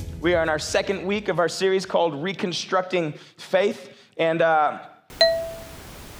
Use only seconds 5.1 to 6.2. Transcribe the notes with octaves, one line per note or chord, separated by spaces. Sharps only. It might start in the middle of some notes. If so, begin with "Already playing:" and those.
E5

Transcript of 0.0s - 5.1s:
We are in our second week of our series called Reconstructing Faith. And uh,